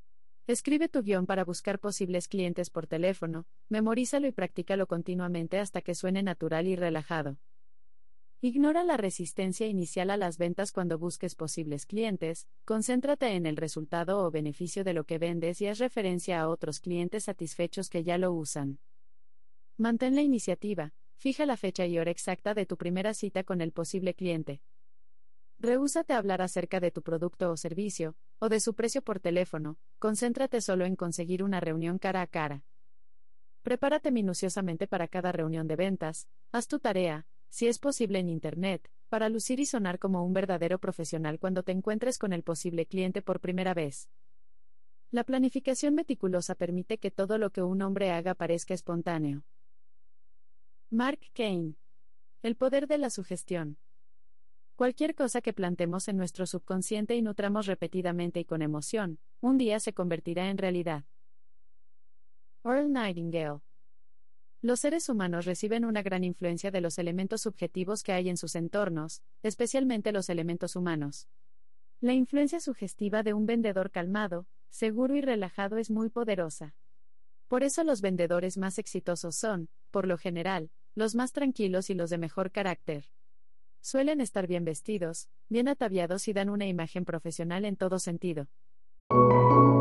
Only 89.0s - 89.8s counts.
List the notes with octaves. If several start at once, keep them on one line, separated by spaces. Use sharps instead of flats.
B2 G#3 B3 C#6
B5
B2 A3 C#4 C#6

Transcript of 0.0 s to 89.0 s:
Escribe tu guion para buscar posibles clientes por teléfono, memorízalo y practícalo continuamente hasta que suene natural y relajado. Ignora la resistencia inicial a las ventas cuando busques posibles clientes, concéntrate en el resultado o beneficio de lo que vendes y haz referencia a otros clientes satisfechos que ya lo usan. Mantén la iniciativa, fija la fecha y hora exacta de tu primera cita con el posible cliente. Rehúsate a hablar acerca de tu producto o servicio, o de su precio por teléfono, concéntrate solo en conseguir una reunión cara a cara. Prepárate minuciosamente para cada reunión de ventas, haz tu tarea, si es posible en Internet, para lucir y sonar como un verdadero profesional cuando te encuentres con el posible cliente por primera vez. La planificación meticulosa permite que todo lo que un hombre haga parezca espontáneo. Mark Kane. El poder de la sugestión. Cualquier cosa que plantemos en nuestro subconsciente y nutramos repetidamente y con emoción, un día se convertirá en realidad. Earl Nightingale. Los seres humanos reciben una gran influencia de los elementos subjetivos que hay en sus entornos, especialmente los elementos humanos. La influencia sugestiva de un vendedor calmado, seguro y relajado es muy poderosa. Por eso los vendedores más exitosos son, por lo general, los más tranquilos y los de mejor carácter. Suelen estar bien vestidos, bien ataviados y dan una imagen profesional en todo sentido.